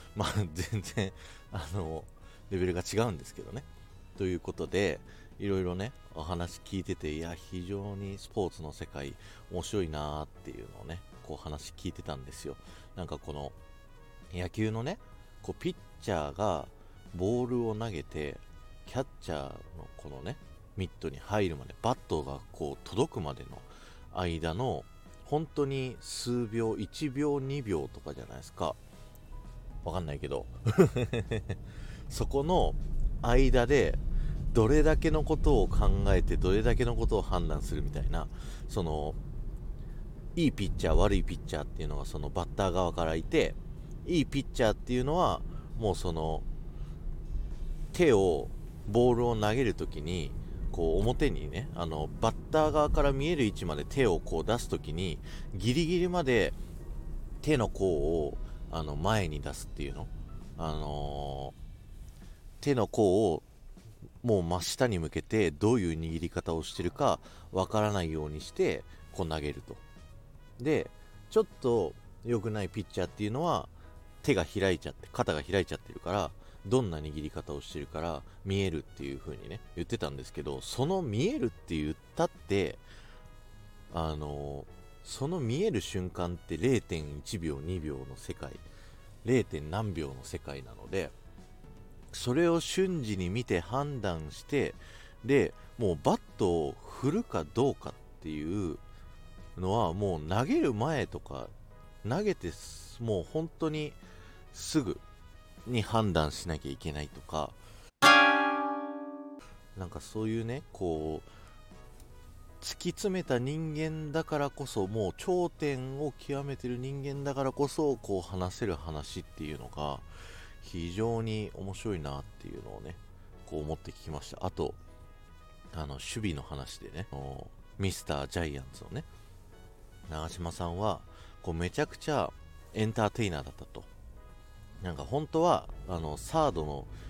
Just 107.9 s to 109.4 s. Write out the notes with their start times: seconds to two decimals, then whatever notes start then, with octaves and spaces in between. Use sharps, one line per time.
108.02 C#4 D4 G4 D5 F5 G#5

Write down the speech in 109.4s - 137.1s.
なんかそういうねこう突き詰めた人間だからこそもう頂点を極めてる人間だからこそこう話せる話っていうのが非常に面白いなっていうのをねこう思って聞きました。あと、あの、守備の話でね、ミスタージャイアンツのね、長嶋さんは、こうめちゃくちゃエンターテイナーだったと。なんか本当は、あの、サードの